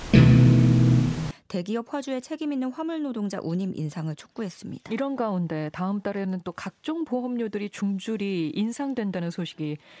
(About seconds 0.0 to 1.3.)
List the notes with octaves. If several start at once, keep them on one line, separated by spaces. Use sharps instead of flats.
B2 D#3 E3 A3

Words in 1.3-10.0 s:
대기업 화주의 책임 있는 화물 노동자 운임 인상을 촉구했습니다. 이런 가운데 다음 달에는 또 각종 보험료들이 중 중줄이 인상된다는 소식이